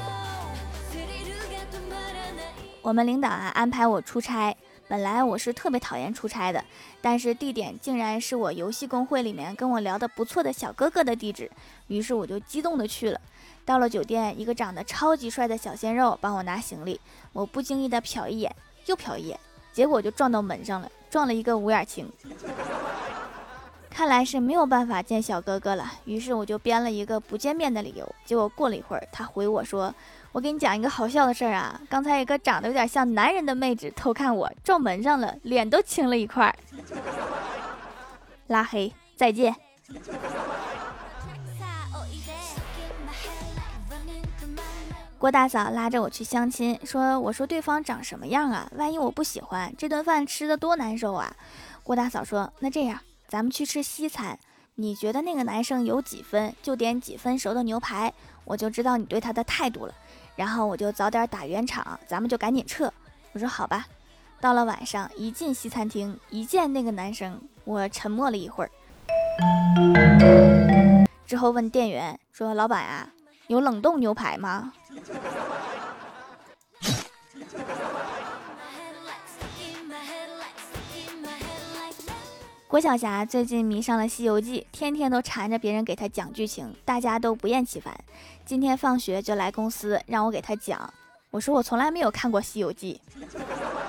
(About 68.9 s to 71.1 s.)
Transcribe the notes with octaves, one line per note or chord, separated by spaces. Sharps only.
E5
F3 A5
F4 F5
E2 D#3 E3 G#3 A#4
F4 B4 C#5 D5 E5
G3 D5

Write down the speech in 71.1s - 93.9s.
之后问店员说：“老板啊，有冷冻牛排吗？”郭晓霞最近迷上了《西游记》，天天都缠着别人给她讲剧情，大家都不厌其烦。今天放学就来公司让我给她讲，我说我从来没有看过《西游记》。